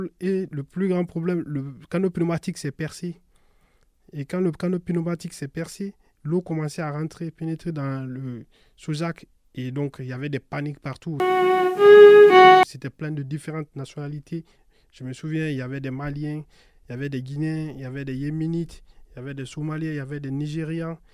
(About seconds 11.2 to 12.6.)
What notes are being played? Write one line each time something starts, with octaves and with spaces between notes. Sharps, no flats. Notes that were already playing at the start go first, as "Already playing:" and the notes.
Already playing: F#4
G#4
F#4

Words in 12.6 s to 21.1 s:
C'était plein de différentes nationalités. Je me souviens, il y avait des Maliens, il y avait des Guinéens, il y avait des Yéménites, il y avait des Somaliens, il y avait des Nigérians.